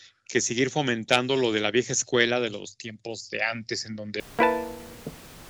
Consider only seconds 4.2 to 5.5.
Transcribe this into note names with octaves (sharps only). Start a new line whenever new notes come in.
A#3 E4 B4 A5